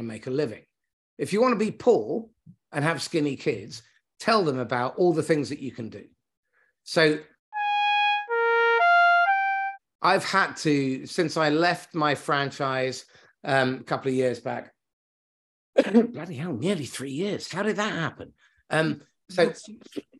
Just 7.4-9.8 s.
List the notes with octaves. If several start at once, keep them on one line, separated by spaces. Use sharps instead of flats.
G#5
A#4
F5
G5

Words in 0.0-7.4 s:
make a living. If you want to be poor and have skinny kids, tell them about all the things that you can do. So